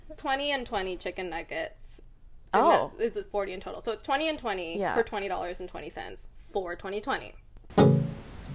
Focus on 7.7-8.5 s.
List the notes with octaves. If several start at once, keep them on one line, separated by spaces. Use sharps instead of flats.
F#2 A2 C#3 E3 C#4